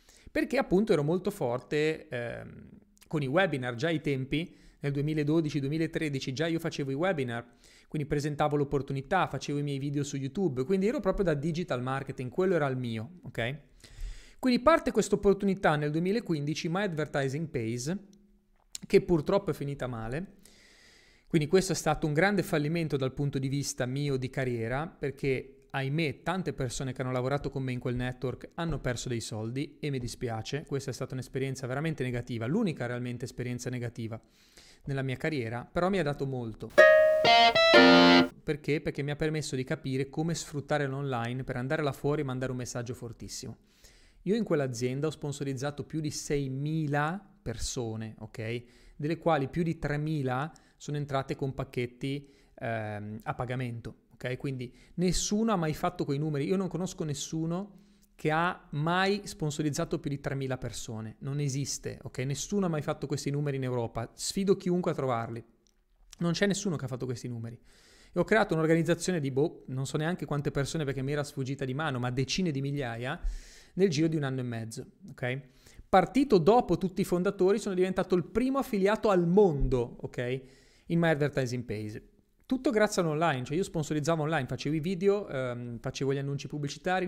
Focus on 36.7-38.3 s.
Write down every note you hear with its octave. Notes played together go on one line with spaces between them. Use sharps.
C#5 D#5
A#4 F5
E5
C4 F4 A#4 D5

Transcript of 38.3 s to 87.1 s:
Perché? Perché mi ha permesso di capire come sfruttare l'online per andare là fuori e mandare un messaggio fortissimo. Io in quell'azienda ho sponsorizzato più di 6.000 persone, ok? Delle quali più di 3.000 sono entrate con pacchetti ehm, a pagamento, ok? Quindi nessuno ha mai fatto quei numeri. Io non conosco nessuno che ha mai sponsorizzato più di 3.000 persone. Non esiste, ok? Nessuno ha mai fatto questi numeri in Europa. Sfido chiunque a trovarli. Non c'è nessuno che ha fatto questi numeri. E ho creato un'organizzazione di, boh, non so neanche quante persone perché mi era sfuggita di mano, ma decine di migliaia, nel giro di un anno e mezzo. Okay? Partito dopo tutti i fondatori, sono diventato il primo affiliato al mondo okay? in My Advertising Page. Tutto grazie all'online, cioè io sponsorizzavo online, facevo i video, ehm, facevo gli annunci pubblicitari,